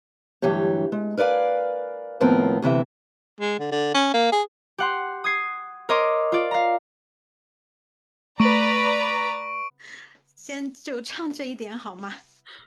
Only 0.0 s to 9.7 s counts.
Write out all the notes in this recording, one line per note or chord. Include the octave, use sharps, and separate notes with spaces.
D2 G2 E3 F#3 G4 C#5
G#3
A#4 B4 D5 F5 G#5
D#2 A2 F3 B3 C4 A#4
D2 C3 E3 E5
G#3
D3
D3
C#4
A#3
G#4
G4 F#5 C6
D#6 G#6 C7
A#4 C#5 D#5 C6 D6
F4 D5
F5 A#5
A3 B4 D5 A#5 C#6 D7 F#7